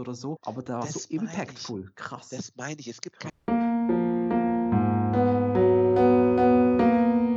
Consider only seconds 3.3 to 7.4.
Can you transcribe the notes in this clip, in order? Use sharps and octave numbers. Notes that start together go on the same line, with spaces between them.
A#3
F3
A#3
G#2
B3
F#3
B3
B3
A#3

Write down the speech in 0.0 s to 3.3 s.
oder so, aber der war Das so impactful, krass. Das meine ich, es gibt Krass.